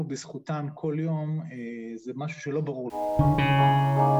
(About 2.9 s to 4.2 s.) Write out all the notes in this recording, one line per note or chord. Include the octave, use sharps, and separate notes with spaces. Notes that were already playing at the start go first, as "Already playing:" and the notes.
Already playing: B3 D#4 G#4
D3 A#3 C#4 E4 G#4
C#3
A#3 C#4 E4 G#4
A#3 D#4 G#4